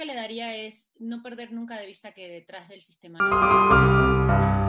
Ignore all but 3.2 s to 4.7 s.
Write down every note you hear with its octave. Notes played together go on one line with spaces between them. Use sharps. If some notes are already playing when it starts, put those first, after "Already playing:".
Already playing: G3 D6 F6
C6 D#6
G3 D6
C6 D#6
C2 D6 F6
C2
G2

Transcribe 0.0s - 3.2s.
le daría es no perder nunca de vista que detrás del sistema